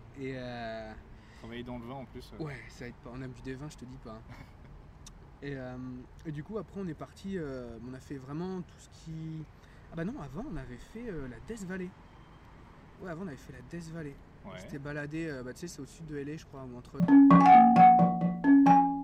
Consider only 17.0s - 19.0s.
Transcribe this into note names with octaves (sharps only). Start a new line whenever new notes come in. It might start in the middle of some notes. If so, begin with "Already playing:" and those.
Already playing: F3
C#4
F3
G#5
F#5
A#3
F3 F#5
F3
F3
C#4
F3 G#5